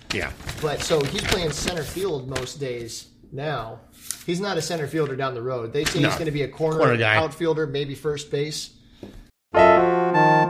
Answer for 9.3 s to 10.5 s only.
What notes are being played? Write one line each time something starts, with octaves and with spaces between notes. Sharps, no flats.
F#2 F4 A4 D#5 E5
F3 F#4
D#3 A5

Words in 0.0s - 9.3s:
Yeah. But so he's playing center field most days now. He's not a center fielder down the road. They say No. he's going to be a corner, Corner guy. outfielder, maybe first base.